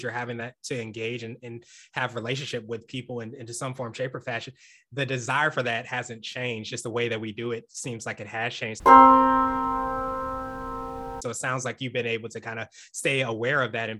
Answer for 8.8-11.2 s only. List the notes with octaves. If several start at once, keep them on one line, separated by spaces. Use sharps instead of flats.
C4 A#4 C6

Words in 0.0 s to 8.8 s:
you're having that to engage and, and have relationship with people in, into some form, shape, or fashion. The desire for that hasn't changed. Just the way that we do it seems like it has changed.